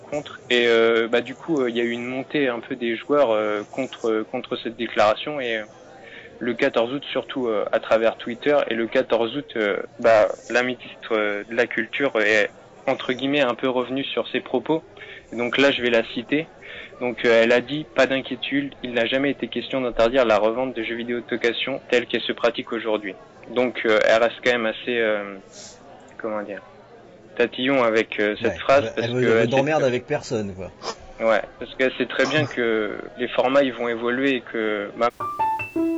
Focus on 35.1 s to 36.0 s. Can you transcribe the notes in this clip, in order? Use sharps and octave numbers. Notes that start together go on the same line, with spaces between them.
D6
A5
E7
E4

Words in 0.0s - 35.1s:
contre. Et euh, bah, du coup, il y a eu une montée un peu des joueurs euh, contre contre cette déclaration. Et euh, le 14 août, surtout euh, à travers Twitter, et le 14 août, euh, bah, la ministre euh, de la Culture est entre guillemets un peu revenue sur ses propos. Donc là, je vais la citer. Donc euh, elle a dit pas d'inquiétude, il n'a jamais été question d'interdire la revente de jeux vidéo de location telle qu'elle se pratique aujourd'hui. Donc euh, elle reste quand même assez euh, comment dire tatillon avec cette Ouais, phrase parce elle veut- elle d'emmerde avec personne, quoi. ouais parce qu'elle sait très bien que les formats ils vont évoluer et que bah